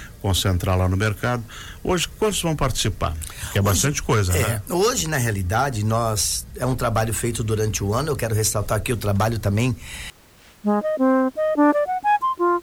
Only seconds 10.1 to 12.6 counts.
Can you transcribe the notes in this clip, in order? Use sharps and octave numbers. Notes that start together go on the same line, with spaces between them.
G#3
D#5
C4
D#5
D4
D5
F#5
G#5
C6
F4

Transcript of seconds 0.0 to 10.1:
concentrar lá no mercado. Hoje, quantos vão participar? Que é hoje, bastante coisa, é, né? Hoje, na realidade, nós é um trabalho feito durante o ano. Eu quero ressaltar aqui o trabalho também